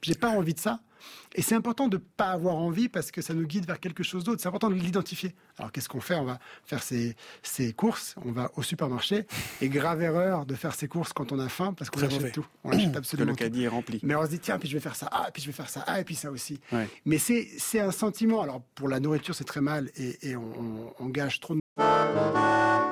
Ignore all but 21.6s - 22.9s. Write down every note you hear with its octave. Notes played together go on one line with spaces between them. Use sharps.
D#3 F3 A3 D4 A4
A2 D#3 G#3
A2 D4 F#4